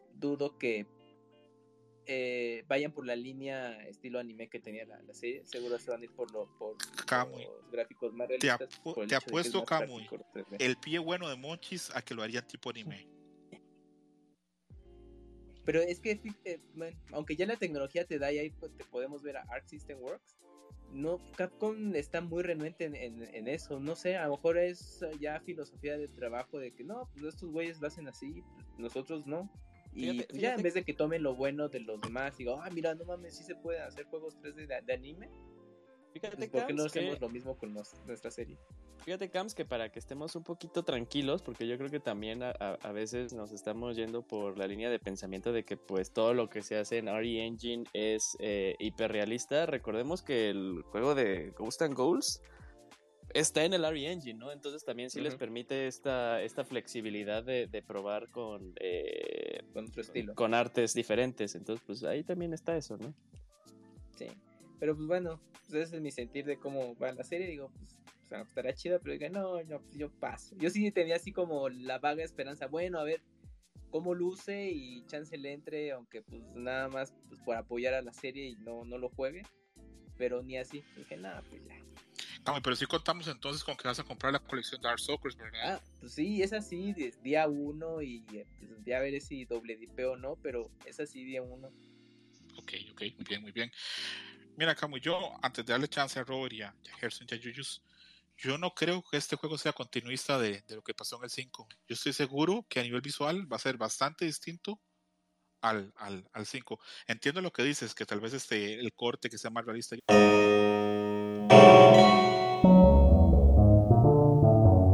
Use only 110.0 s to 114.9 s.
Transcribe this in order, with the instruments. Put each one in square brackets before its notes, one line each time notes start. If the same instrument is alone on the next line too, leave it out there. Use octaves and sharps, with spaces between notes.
[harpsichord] G#2 D#5 A#5
G#2 B2 D3 E3 F#3 G3
F#4 B5
[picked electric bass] F#3
C#2
E2
C#2
G#2
A#2
D3
A2
F#2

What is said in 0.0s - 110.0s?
dudo que eh, vayan por la línea estilo anime que tenía la, la serie. Seguro se van a ir por, lo, por los gráficos más Te realistas. apu- te que es apuesto, Kamui. práctico 3D. El pie bueno de Monchis a que lo harían tipo anime. Pero es que, eh, aunque ya la tecnología te da y ahí pues, te podemos ver a Arc System Works, no, Capcom está muy renuente en, en- en eso. No sé, a lo mejor es ya filosofía de trabajo de que no, pues estos güeyes lo hacen así, pues, nosotros no. Y Fíjate- ya en vez de que tomen lo bueno de los demás, digo, ah, mira, no mames, sí se pueden hacer juegos 3D de, de anime. Fíjate, Pues, ¿Por qué no que- hacemos lo mismo con nos- nuestra serie? Fíjate, Cams, que para que estemos un poquito tranquilos, porque yo creo que también a, a- a veces nos estamos yendo por la línea de pensamiento de que pues todo lo que se hace en RE Engine es eh, hiperrealista. Recordemos que el juego de Ghost and Goals está en el RE Engine, ¿no? Entonces también sí les Ujú. permite esta, esta flexibilidad de, de probar con, eh, Con otro estilo. con artes diferentes. Entonces, pues ahí también está eso, ¿no? Sí. Pero pues bueno, pues ese es mi sentir de cómo va la serie. Digo, pues, o sea, estará chida, pero diga, no, no, yo paso. Yo sí tenía así como la vaga esperanza, bueno, a ver cómo luce y chance le entre, aunque pues nada más pues, por apoyar a la serie y no, no lo juegue. Pero ni así. Dije, nada, pues ya. Kamui, pero sí contamos entonces con que vas a comprar la colección Darkstalkers, ¿verdad? Ah, pues sí, es así, día uno y pues, ya veré si doble dipé o no, pero es así día uno. Ok, ok, muy bien, muy bien. Mira, Kamui, yo, antes de darle chance a Robert y a, y a Gerson y a Yuyus, yo no creo que este juego sea continuista de, de lo que pasó en el 5. Yo estoy seguro que a nivel visual va a ser bastante distinto al, al, al 5. Entiendo lo que dices, que tal vez este, el corte que sea más realista y